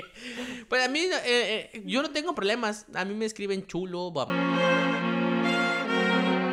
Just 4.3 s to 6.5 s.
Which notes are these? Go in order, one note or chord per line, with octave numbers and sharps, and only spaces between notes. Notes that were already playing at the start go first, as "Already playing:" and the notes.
Already playing: F3 A#3 C#4
C5
F3 A#3 C#4
F5
F#3 A3 C4 A#4